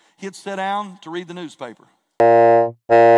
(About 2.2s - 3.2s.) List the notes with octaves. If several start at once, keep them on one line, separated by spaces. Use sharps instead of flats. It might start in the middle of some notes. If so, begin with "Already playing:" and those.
Already playing: A#2
A#2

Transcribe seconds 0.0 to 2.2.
He'd sit down to read the newspaper.